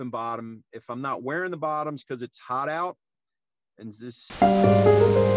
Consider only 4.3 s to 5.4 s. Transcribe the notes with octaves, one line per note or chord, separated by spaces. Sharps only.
G3 F5
G#2 D5
G3 G#4
A#4
G3
C5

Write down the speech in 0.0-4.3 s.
and bottom. If i'm not wearing the bottoms because it's hot out and just